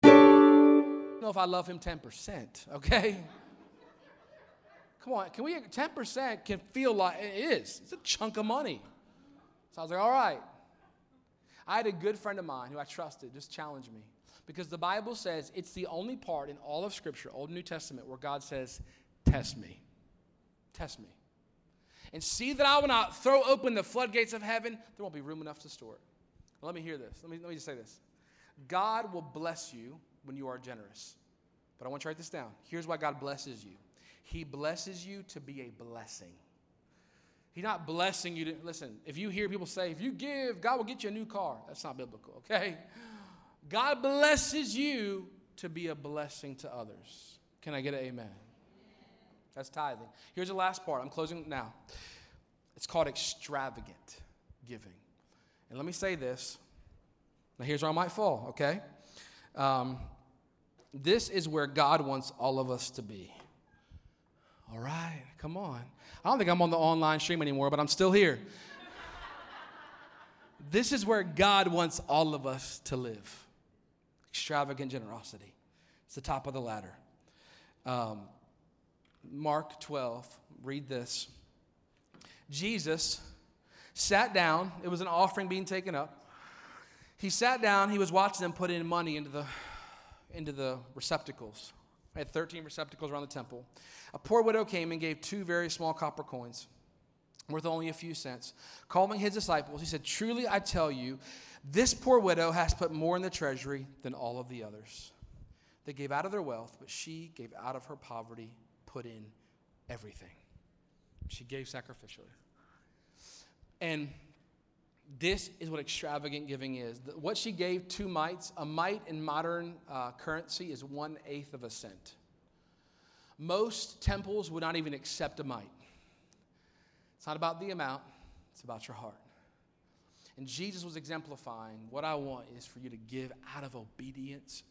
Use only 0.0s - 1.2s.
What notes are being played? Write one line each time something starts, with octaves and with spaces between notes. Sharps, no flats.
D4 G4 A4 C#5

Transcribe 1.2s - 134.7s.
know if I love Him 10%, okay? Come on, can we, 10% can feel like it is. It's a chunk of money. So I was like, all right. I had a good friend of mine who I trusted just challenge me because the Bible says it's the only part in all of Scripture, Old and New Testament, where God says, test me. Test me. And see that I will not throw open the floodgates of heaven, there won't be room enough to store it. Let me hear this. Let me, let me just say this. God will bless you when you are generous. But I want you to write this down. Here's why God blesses you he blesses you to be a blessing. He's not blessing you to, listen, if you hear people say, if you give, God will get you a new car. That's not biblical, okay? God blesses you to be a blessing to others. Can I get an amen? That's tithing. Here's the last part. I'm closing now. It's called extravagant giving. And let me say this. Now, here's where I might fall, okay? Um, this is where God wants all of us to be. All right, come on. I don't think I'm on the online stream anymore, but I'm still here. this is where God wants all of us to live extravagant generosity. It's the top of the ladder. Um, Mark 12, read this. Jesus sat down, it was an offering being taken up. He sat down, he was watching them put in money into the, into the receptacles. I had 13 receptacles around the temple. A poor widow came and gave two very small copper coins, worth only a few cents. Calling his disciples, he said, Truly I tell you, this poor widow has put more in the treasury than all of the others. They gave out of their wealth, but she gave out of her poverty, put in everything. She gave sacrificially. And this is what extravagant giving is. What she gave, two mites, a mite in modern uh, currency is one eighth of a cent. Most temples would not even accept a mite. It's not about the amount, it's about your heart. And Jesus was exemplifying what I want is for you to give out of obedience